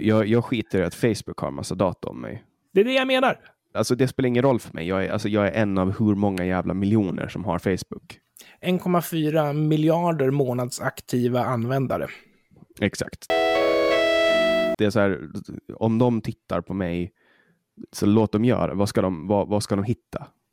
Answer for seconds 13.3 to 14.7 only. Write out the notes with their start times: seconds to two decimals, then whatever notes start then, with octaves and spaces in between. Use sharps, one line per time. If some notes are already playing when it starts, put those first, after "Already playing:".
Already playing: E4 G#4 B4 E5 F#5
13.55 E4 G#4 B4 C#5 D#5
13.91 E4 G#4 D#5 E5
14.28 F#3 A#3 D#4 F#4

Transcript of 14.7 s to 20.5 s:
Det är så här, om de tittar på mig, så låt dem göra. Vad ska de, vad, vad ska de hitta?